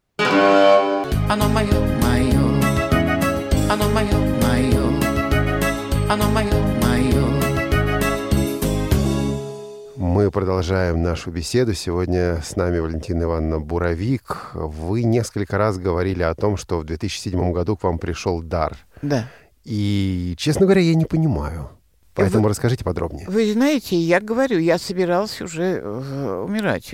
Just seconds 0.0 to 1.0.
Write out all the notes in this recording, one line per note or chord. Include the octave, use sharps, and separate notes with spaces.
G#3
B2
G2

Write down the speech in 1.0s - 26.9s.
оно мое, мое. Оно мое, мое. Оно мое, мое. Мы продолжаем нашу беседу. Сегодня с нами Валентина Ивановна Буровик. Вы несколько раз говорили о том, что в 2007 году к вам пришел дар– да. И, честно говоря, я не понимаю. Поэтому вы, расскажите подробнее. Вы знаете, я говорю, я собирался уже э, умирать.